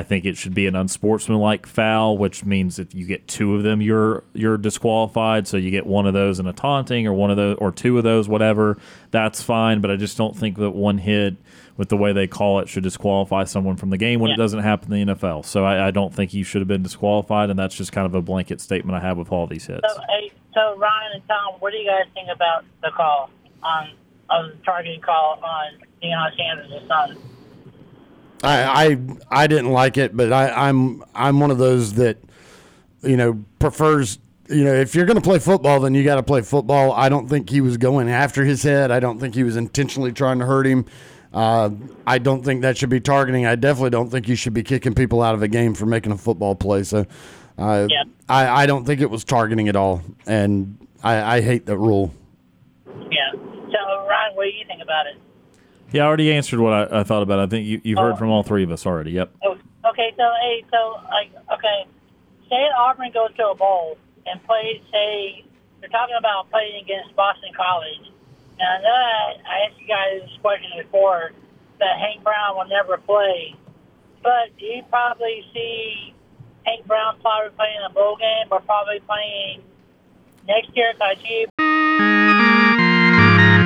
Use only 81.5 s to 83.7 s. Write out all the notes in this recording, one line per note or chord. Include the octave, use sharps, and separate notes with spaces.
D#4
G#3
D#6
A#3 D6
F3 C6
C6
G#2 D6
A#5